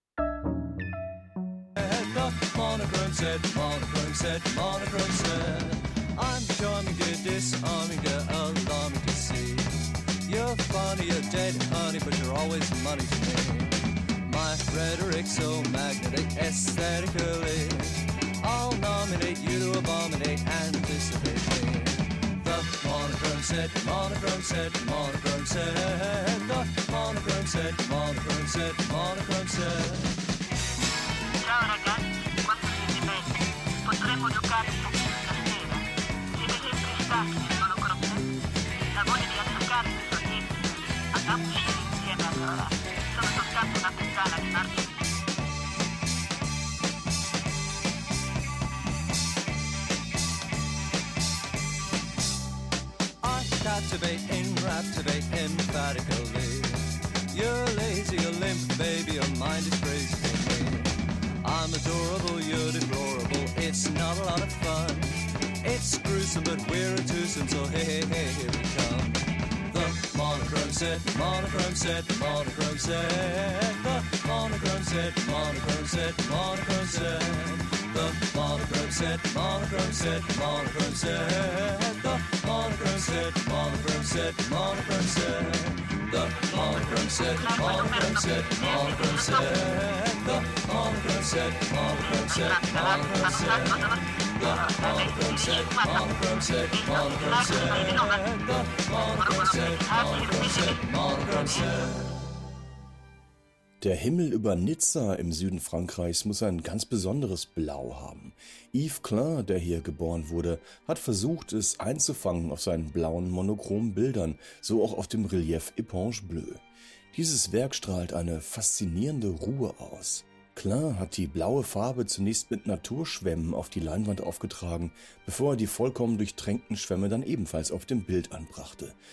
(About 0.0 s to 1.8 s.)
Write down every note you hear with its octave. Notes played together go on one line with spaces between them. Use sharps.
B1 D4 D#5 E5 E6 G#6
D#2 A#2 F3 F#3 C#4 D#4
F#2 A6 D#7
E5
F#3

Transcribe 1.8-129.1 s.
The monochrome set, monochrome set, monochrome set. I'm charming, dear, disarming, dear, alarming to see. You're funny, you're dead, honey, but you're always money to me. My rhetoric so magnetic, aesthetically. I'll nominate you to abominate, anticipate me. The monochrome set, monochrome set, monochrome set. The monochrome set, monochrome set, monochrome set. Ciao ragazzi. Potremmo giocare. Siete sempre stati captivate, enraptivate emphatically. You're lazy, you're limp, baby, your mind is crazy. I'm adorable, you're deplorable, it's not a lot of fun. It's gruesome, but we're a twosome, so hey, hey, hey, here we come The monochrome set, monochrome set, the monochrome set, the monochrome set, monochrome set, monochrome set, the monochrome set, monochrome set, monochrome set, the monochrome set, monochrome set, monochrome set, the monochrome set, monochrome set, monochrome set, the monochrome set, monochrome set, monochrome set. Der Himmel über Nizza im Süden Frankreichs muss ein ganz besonderes Blau haben. Yves Klein, der hier geboren wurde, hat versucht, es einzufangen auf seinen blauen monochromen Bildern, so auch auf dem Relief Eponge Bleu. Dieses Werk strahlt eine faszinierende Ruhe aus. Klein hat die blaue Farbe zunächst mit Naturschwämmen auf die Leinwand aufgetragen, bevor er die vollkommen durchtränkten Schwämme dann ebenfalls auf dem Bild anbrachte.